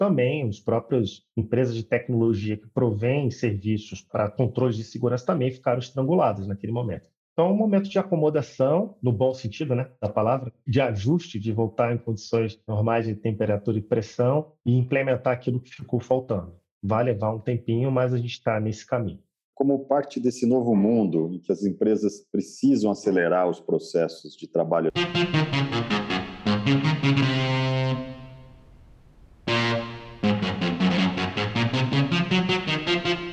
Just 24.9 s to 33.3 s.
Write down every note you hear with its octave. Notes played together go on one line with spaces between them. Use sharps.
F3
F3
D#3
C#3
A#2
G#2
F#2
G#2
C#3
D#3
C#3
C#3
C3
A#2
G#2
F#2
F2
F#2
F2
F#2
F#2
G#2
A#2
C3
C#3
F3
F#3
F#3
D#3
F3
F3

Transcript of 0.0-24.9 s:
Também as próprias empresas de tecnologia que provêm serviços para controles de segurança também ficaram estranguladas naquele momento. Então, é um momento de acomodação, no bom sentido né, da palavra, de ajuste, de voltar em condições normais de temperatura e pressão e implementar aquilo que ficou faltando. Vai levar um tempinho, mas a gente está nesse caminho como parte desse novo mundo em que as empresas precisam acelerar os processos de trabalho